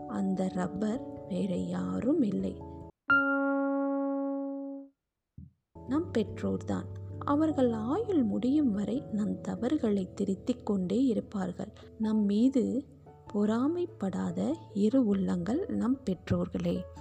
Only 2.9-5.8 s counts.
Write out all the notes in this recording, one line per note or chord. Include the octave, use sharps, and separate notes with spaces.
C#4 F6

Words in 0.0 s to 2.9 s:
அந்த ரப்பர் வேற யாரும் இல்லை.